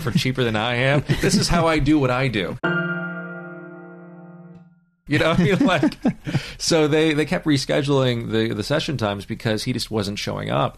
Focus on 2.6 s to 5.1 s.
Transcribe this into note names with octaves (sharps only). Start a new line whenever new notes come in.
D#3 F3 E5 D6 F6 G6